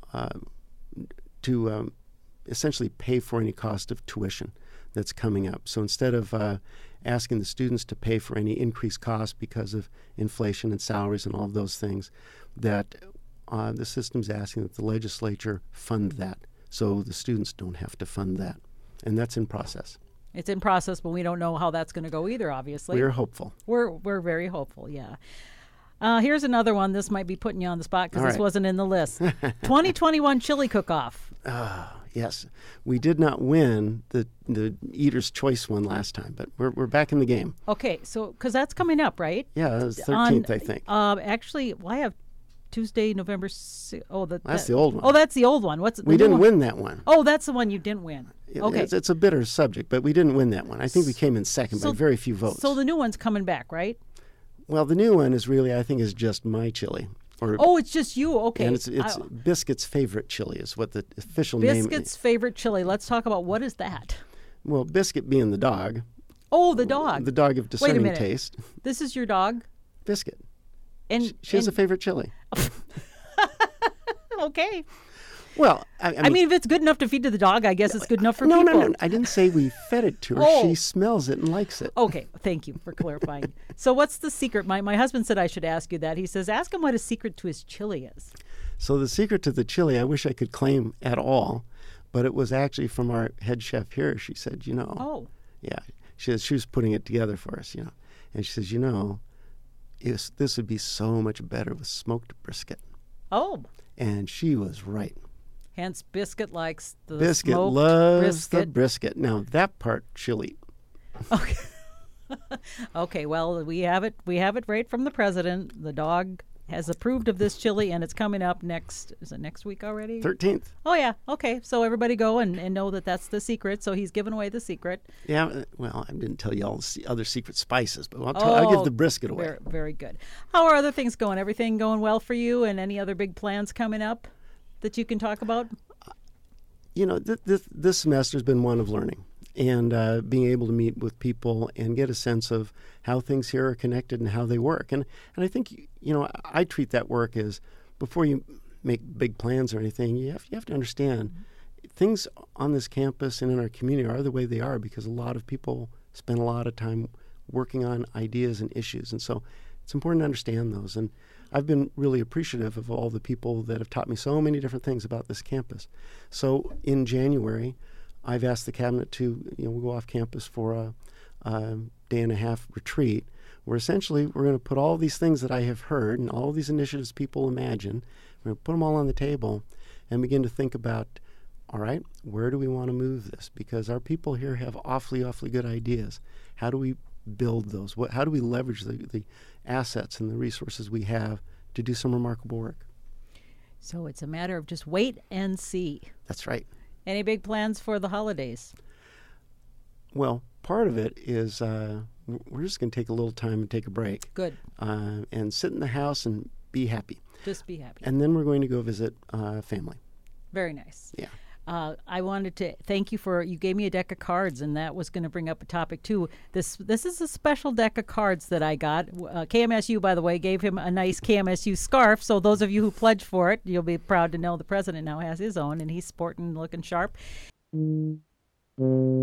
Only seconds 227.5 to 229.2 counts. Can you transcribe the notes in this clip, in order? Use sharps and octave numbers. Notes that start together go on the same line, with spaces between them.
D#3
C3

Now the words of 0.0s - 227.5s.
uh, to um, essentially pay for any cost of tuition that's coming up. So instead of uh, asking the students to pay for any increased cost because of inflation and salaries and all of those things, that uh, the system's asking that the legislature fund that, so the students don't have to fund that, and that's in process. It's in process, but we don't know how that's going to go either. Obviously, We're hopeful. We're we're very hopeful. Yeah. Uh, here's another one. This might be putting you on the spot because this right. wasn't in the list. 2021 chili cook-off. Yes, we did not win the the Eater's Choice one last time, but we're we're back in the game. Okay, so because that's coming up, right? Yeah, it was On- thirteenth, I think. Um, actually, well, I have Tuesday, November. Si- oh, the, That's that- the old one. Oh, that's the old one. What's the we didn't one? win that one. Oh, that's the one you didn't win. It- okay, it's, it's a bitter subject, but we didn't win that one. I think we came in second So- by very few votes. so the new one's coming back, right? Well, the new one is really, I think, is just my chili. Or, Oh, it's just you. Okay, and it's it's I- Biscuit's favorite chili is what the official name. Biscuit's favorite chili. Let's talk about what is that? Well, Biscuit being the dog, Oh, the dog. the dog of discerning taste. This is your dog, Biscuit. and She has a favorite chili. okay. Well, I, I mean, if it's good enough to feed to the dog, I guess it's good enough for no, people. no, no. No. I didn't say we fed it to her. Oh. She smells it and likes it. Okay, thank you for clarifying. so, what's the secret? My my husband said I should ask you that. He says, ask him what his secret to his chili is. So the secret to the chili, I wish I could claim at all, but it was actually from our head chef here. She said, you know, Oh, yeah, she says she was putting it together for us, you know, and she says, you know, this would be so much better with smoked brisket, oh. and she was right. Hence, biscuit likes the Biscuit smoked loves the brisket. brisket. Now that part she'll eat. okay. okay. Well, we have it. We have it right from the president. The dog has approved of this chili, and it's coming up next. Is it next week already? Thirteenth. Oh yeah. Okay. So everybody go and, and know that that's the secret. So he's giving away the secret. Yeah. Well, I didn't tell you all the other secret spices, but I'll, tell, I'll give Oh, the brisket away. Very, very good. How are other things going? Everything going well for you? And any other big plans coming up that you can talk about? you know, th- th- this semester has been one of learning and uh, being able to meet with people and get a sense of how things here are connected and how they work. And and I think you know I, I treat that work as before you make big plans or anything, you have you have to understand things on this campus and in our community are the way they are because a lot of people spend a lot of time working on ideas and issues, and so. it's important to understand those. And I've been really appreciative of all the people that have taught me so many different things about this campus. So in January, I've asked the cabinet to, you know, we'll go off campus for a, a day and a half retreat where essentially we're going to put all these things that I have heard and all these initiatives people imagine, we're going to put them all on the table and begin to think about all right, where do we want to move this? Because our people here have awfully, awfully good ideas. How do we build those? What, how do we leverage the, the assets and the resources we have to do some remarkable work? So it's a matter of just wait and see. That's right. Any big plans for the holidays? Well, part of it is uh, we're just going to take a little time and take a break. Good. Uh, and sit in the house and be happy. Just be happy. And then we're going to go visit uh, family. Very nice. Yeah. Uh, I wanted to thank you for you gave me a deck of cards, and that was going to bring up a topic too. This this is a special deck of cards that I got. Uh, KMSU, by the way, gave him a nice KMSU scarf. So those of you who pledged for it, you'll be proud to know the president now has his own, and he's sporting, looking sharp.